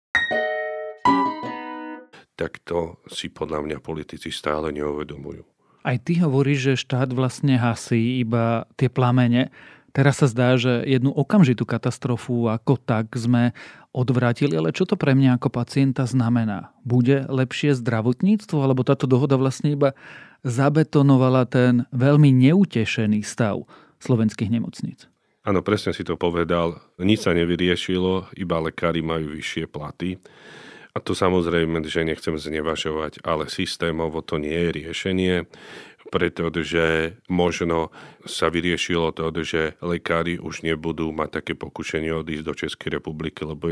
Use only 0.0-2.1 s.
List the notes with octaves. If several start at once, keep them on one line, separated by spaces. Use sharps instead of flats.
A#6
A4 D#5 F#5
F#3 C#4 G4 B5
D#4
B3 D#4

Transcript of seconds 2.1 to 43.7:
tak to si podľa mňa politici stále neuvedomujú. Aj ty hovoríš, že štát vlastne hasí iba tie plamene. Teraz sa zdá, že jednu okamžitú katastrofu ako tak sme odvrátili, ale čo to pre mňa ako pacienta znamená? Bude lepšie zdravotníctvo, alebo táto dohoda vlastne iba zabetonovala ten veľmi neutešený stav slovenských nemocníc? Áno, presne si to povedal. Nič sa nevyriešilo, iba lekári majú vyššie platy. A to samozrejme, že nechcem znevažovať, ale systémovo to nie je riešenie, pretože možno sa vyriešilo to, že lekári už nebudú mať také pokušenie odísť do Českej republiky, lebo